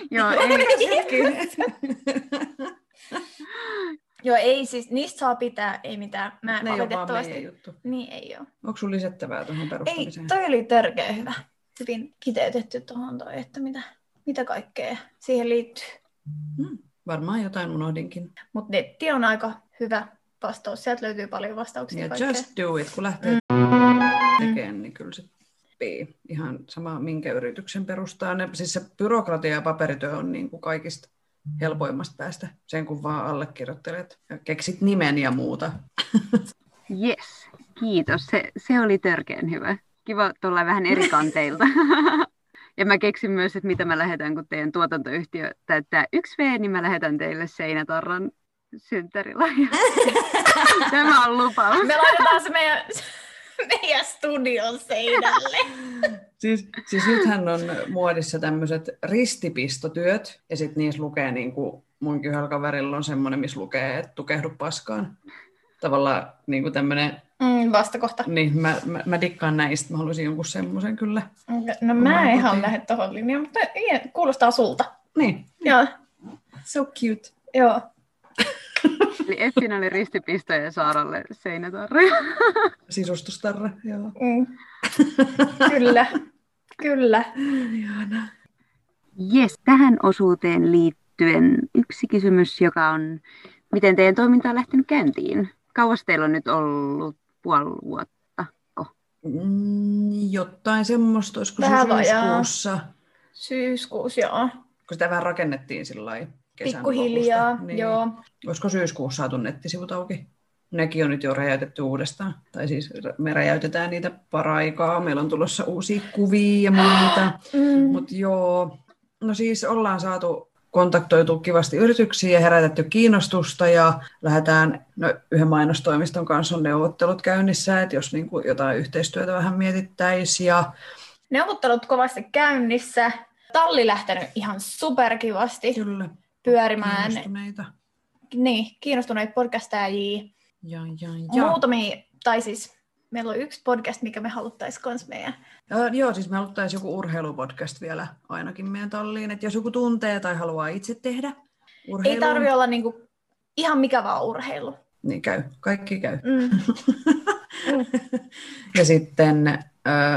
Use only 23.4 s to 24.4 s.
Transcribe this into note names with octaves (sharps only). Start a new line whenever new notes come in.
B2
B3
G#5
C6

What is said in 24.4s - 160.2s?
tekemään, niin kyllä se sopii. Ihan sama, minkä yrityksen perustaa. Ne, siis se byrokratia ja paperityö on niin kuin kaikista helpoimmasta päästä. Sen kun vaan allekirjoittelet ja keksit nimen ja muuta. yes, kiitos. Se, se oli törkeän hyvä. Kiva tuolla vähän eri kanteilta. Ja mä keksin myös, että mitä mä lähetän, kun teidän tuotantoyhtiö täyttää yksi V, niin mä lähetän teille seinätorran synttärilahja. Tämä on lupaus. Me laitetaan se meidän, meidän studion seinälle. Siis, siis nythän on muodissa tämmöiset ristipistotyöt, ja sitten niissä lukee, niin kuin munkin yhdellä kaverilla on semmoinen, missä lukee, että tukehdu paskaan. Tavallaan niin kuin tämmöinen, Mm, vastakohta. niin mä, mä, mä dikkaan näistä, mä haluaisin jonkun semmoisen kyllä. No mä en ihan kotiin. lähde tohon linjaan, mutta kuulostaa sulta. Niin, Joo, so cute. joo. Eli Effin oli ristipisto ja Saaralle seinätorra. Sisustustarra, joo. Mm. Kyllä, kyllä. Ihana. Yes, tähän osuuteen liittyen yksi kysymys, joka on, miten teidän toiminta on lähtenyt käyntiin? Kauas teillä on nyt ollut puoli vuotta? Mm, jotain semmoista, olisiko Vähän syyskuussa, Syyskuussa, joo. kun sitä vähän rakennettiin sillä lailla kesän Pikkuhiljaa, lopusta. Niin. joo. Olisiko syyskuussa saatu nettisivut auki? Nekin on nyt jo räjäytetty uudestaan. Tai siis me räjäytetään niitä paraikaa. Meillä on tulossa uusia kuvia ja muita. Mm. Mutta joo, no siis ollaan saatu kontaktoitu kivasti yrityksiin ja herätetty kiinnostusta ja lähdetään, no yhden mainostoimiston kanssa on neuvottelut käynnissä, että jos niin kuin jotain yhteistyötä vähän mietittäisiin ja Neuvottelut kovasti käynnissä. Talli lähtenyt ihan superkivasti kyllä pyörimään. kiinnostuneita. Niin, kiinnostuneita podcastajia. Ja, ja, Ja. Muutamia, tai siis meillä on yksi podcast, mikä me haluttaisiin kans meidän. Ja, joo, siis me haluttaisiin joku urheilupodcast vielä ainakin meidän talliin, että jos joku tuntee tai haluaa itse tehdä Ei urheilua, tarvi olla niinku ihan mikä vaan urheilu. niin käy, kaikki käy. Mm. Ja sitten